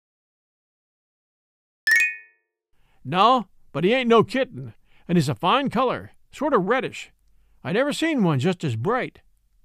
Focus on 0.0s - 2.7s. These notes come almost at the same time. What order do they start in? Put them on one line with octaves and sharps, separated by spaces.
A6 A#6 C#7 D#7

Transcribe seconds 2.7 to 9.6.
No, but he ain't no kitten, and he's a fine color, sort of reddish. I never seen one just as bright.